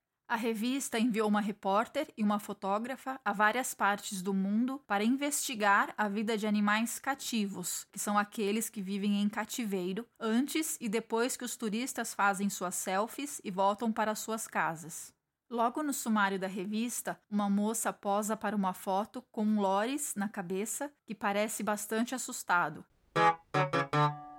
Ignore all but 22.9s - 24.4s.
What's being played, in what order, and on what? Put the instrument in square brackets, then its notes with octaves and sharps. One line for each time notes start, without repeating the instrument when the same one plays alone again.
[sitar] E3 G#3
D3 F#3
C#3 E3
D3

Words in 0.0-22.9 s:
A revista enviou uma repórter e uma fotógrafa a várias partes do mundo para investigar a vida de animais cativos, que são aqueles que vivem em cativeiro, antes e depois que os turistas fazem suas selfies e voltam para suas casas. Logo no sumário da revista, uma moça posa para uma foto com um Loris na cabeça que parece bastante assustado.